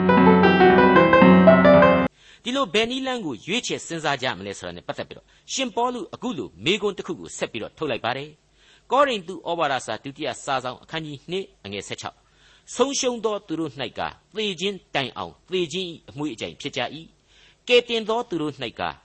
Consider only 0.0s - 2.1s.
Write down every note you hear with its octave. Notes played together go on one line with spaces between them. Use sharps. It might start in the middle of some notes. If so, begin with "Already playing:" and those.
Already playing: F#2
B4
F#2
A4
E3 G4
F#4
C2
B4
E3 C5
C5
F#2
C3 E5
D5
E2
C5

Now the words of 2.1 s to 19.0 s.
ဒီလိုဘယ်နည်းလမ်းကိုရွေးချယ်စဉ်းစားကြမလဲဆိုတာ ਨੇ ပတ်သက်ပြီးတော့ရှင်ပေါလုအခုလိုမေးခွန်းတစ်ခုကိုဆက်ပြီးတော့ထုတ်လိုက်ပါတယ် ကောရိန္သုဩဝါဒစာဒုတိယစာဆောင်အခန်းကြီး2အငယ်16ဆုံးရှုံးသောသူတို့၌က သေခြင်းတိုင်အောင်သေခြင်း၏အမွေအကြိမ်ဖြစ်ကြ၏ကဲတင်သောသူတို့၌က